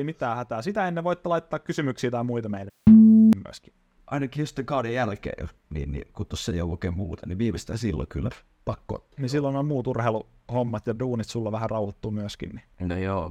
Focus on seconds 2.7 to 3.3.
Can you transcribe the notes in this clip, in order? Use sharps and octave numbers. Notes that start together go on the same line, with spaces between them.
A3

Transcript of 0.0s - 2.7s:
mitään hätää. Sitä ennen voitte laittaa kysymyksiä tai muita meille